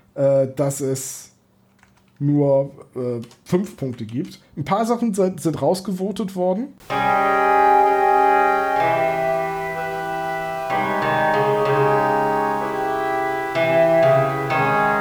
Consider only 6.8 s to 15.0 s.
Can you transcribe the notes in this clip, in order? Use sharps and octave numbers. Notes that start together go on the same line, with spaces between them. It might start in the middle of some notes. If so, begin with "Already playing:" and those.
G3 C#4 G#4 D#5 G5
C#4 G#4 D#5 G5
G3
E3 G4 B4 E5
G4 B4 E5
G3 G#3 D#4 G4 C#5
D#3
C#3
C#3 G#3 D#4 G4 C#5
E4 G4 B4 E5
E3 E4 G4 B4 E5
C#3
D#3 G#3 C#4 G#4 C#5